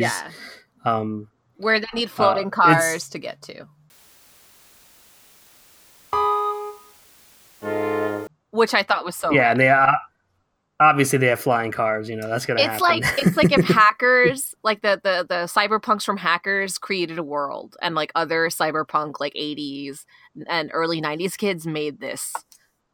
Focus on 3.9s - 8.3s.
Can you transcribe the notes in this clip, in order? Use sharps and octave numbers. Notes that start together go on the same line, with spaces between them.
G#4 B5 D6 D#6
G#2 F4 A4 D#5